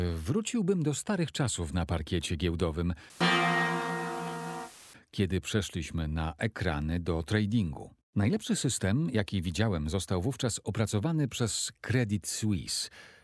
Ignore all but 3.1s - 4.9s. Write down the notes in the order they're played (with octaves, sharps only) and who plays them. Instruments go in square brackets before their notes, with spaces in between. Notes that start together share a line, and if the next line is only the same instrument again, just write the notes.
[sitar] E2 F3 A#3